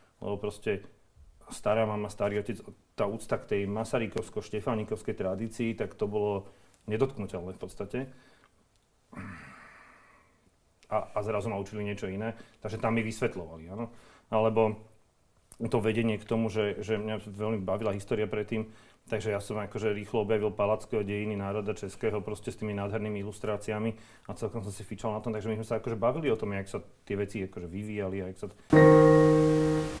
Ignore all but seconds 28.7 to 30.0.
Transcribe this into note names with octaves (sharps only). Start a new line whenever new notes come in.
D#3 C5 A#6